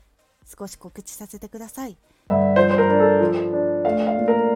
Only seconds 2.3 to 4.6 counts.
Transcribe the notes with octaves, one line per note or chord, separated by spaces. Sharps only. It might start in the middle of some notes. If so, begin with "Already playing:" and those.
Already playing: G2 D3 E5
F3 C5
C5
A#4
D4
A4
F3
D4
A3 F5
F5
A#2
A#4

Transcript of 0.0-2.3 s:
少し告知させてください。